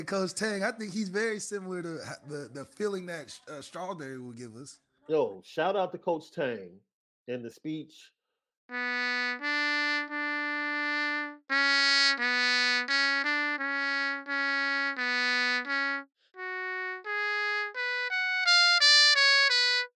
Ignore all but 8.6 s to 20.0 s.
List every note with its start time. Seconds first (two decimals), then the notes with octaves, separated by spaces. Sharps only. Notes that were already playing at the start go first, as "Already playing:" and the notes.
8.72 B3
9.42 D4
10.10 D4
11.50 C#4
12.20 B3
12.89 C#4
13.24 D4
13.59 C#4
14.28 C#4
14.97 B3
15.67 C#4
16.36 F#4
17.06 G#4
17.75 B4
18.10 F#5
18.46 F5
18.81 D5
19.16 C#5
19.50 B4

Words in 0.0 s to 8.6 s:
Coach Tang. I think he's very similar to the the feeling that uh, Strawberry will give us. Yo, shout out to Coach Tang in the speech